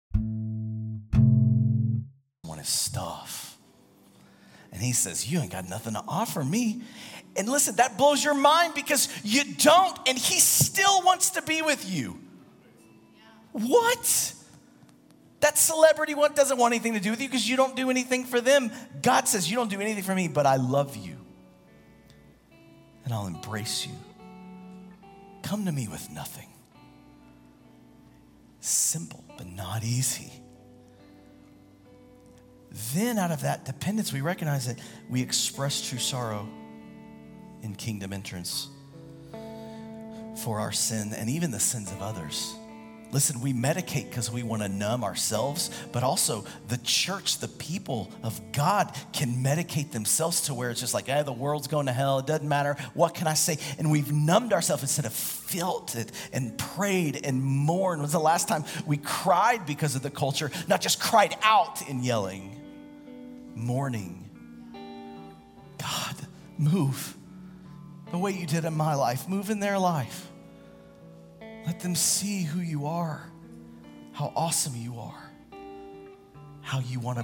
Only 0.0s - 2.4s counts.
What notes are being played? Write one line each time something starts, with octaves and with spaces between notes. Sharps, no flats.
A2
A2 C3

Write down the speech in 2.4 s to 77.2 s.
want His stuff. And He says, You ain't got nothing to offer me. And listen, that blows your mind because you don't, and He still wants to be with you. What? That celebrity one doesn't want anything to do with you because you don't do anything for them. God says, You don't do anything for me, but I love you. And I'll embrace you. Come to me with nothing. Simple, but not easy. Then, out of that dependence, we recognize that we express true sorrow in kingdom entrance for our sin and even the sins of others. Listen, we medicate because we want to numb ourselves, but also the church, the people of God can medicate themselves to where it's just like, hey, the world's going to hell. It doesn't matter. What can I say? And we've numbed ourselves instead of felt it and prayed and mourned. When was the last time we cried because of the culture, not just cried out in yelling, mourning? God, move the way you did in my life, move in their life. Let them see who you are, how awesome you are, how you want to